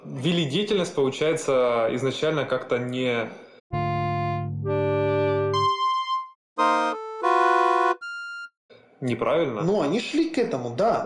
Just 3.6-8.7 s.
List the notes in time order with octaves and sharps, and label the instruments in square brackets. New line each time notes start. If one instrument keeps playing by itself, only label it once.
[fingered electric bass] G#2 D3 A3 [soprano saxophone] F4
[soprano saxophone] D4 [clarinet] G4
[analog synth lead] C6
[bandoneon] A#3 D#4 A#4 C5 C6 D#6
A4
F4 F#4 B4
F6